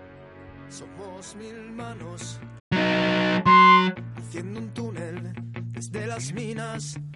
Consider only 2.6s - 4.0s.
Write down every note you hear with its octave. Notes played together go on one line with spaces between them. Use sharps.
F#3 D#4
F#3 C6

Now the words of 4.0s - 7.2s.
haciendo un túnel Desde las minas